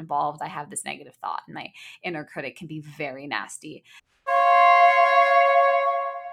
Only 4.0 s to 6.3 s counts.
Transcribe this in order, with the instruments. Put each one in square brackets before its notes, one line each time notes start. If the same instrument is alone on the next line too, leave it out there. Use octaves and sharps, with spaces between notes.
[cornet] C#5 [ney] F5 [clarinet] C6